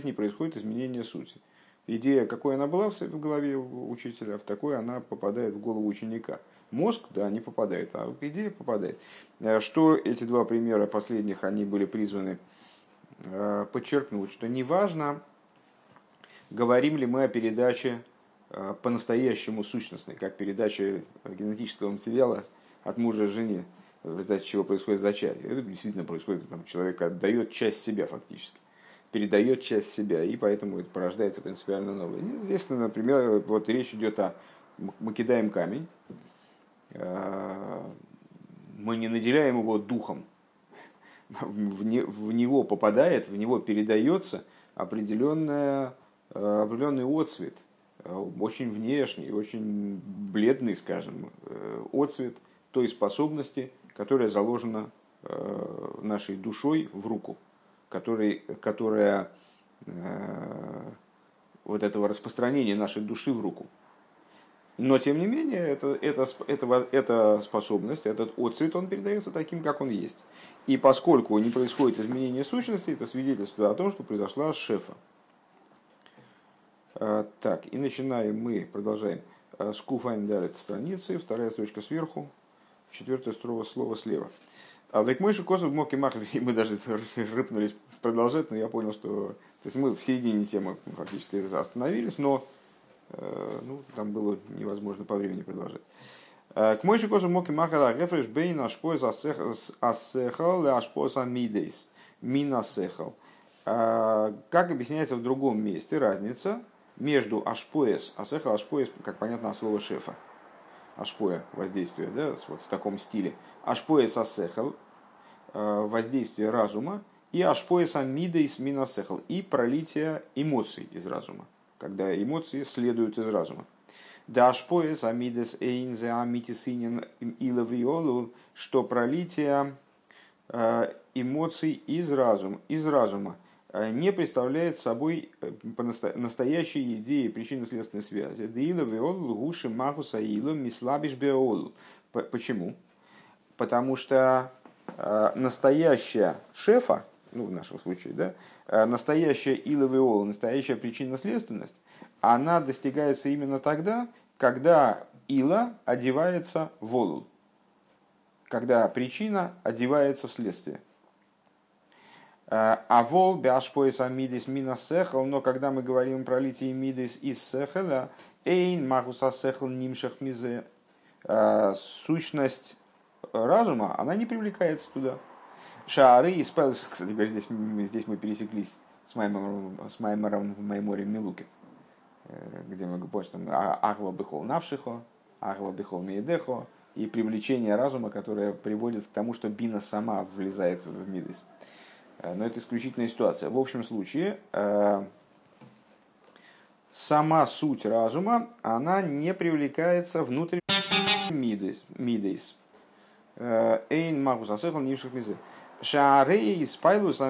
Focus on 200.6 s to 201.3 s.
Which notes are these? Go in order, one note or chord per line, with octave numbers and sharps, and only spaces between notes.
G3
G3 G#3 G4
G#3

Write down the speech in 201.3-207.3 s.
мидис. мидис. Эйн магус асехал нивших мизе. Шаарей спайлуса